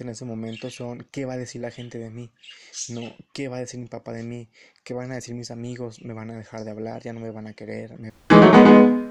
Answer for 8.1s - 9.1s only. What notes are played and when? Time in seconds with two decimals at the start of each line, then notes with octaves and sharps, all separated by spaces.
8.30 E3 G#3
8.42 F#3 A3
8.53 G#3 B3
8.65 G#3 B3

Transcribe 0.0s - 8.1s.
en ese momento son ¿qué va a decir la gente de mí? No, ¿qué va a decir mi papá de mí? ¿Qué van a decir mis amigos? ¿Me van a dejar de hablar? ¿Ya no me van a querer? ¿Me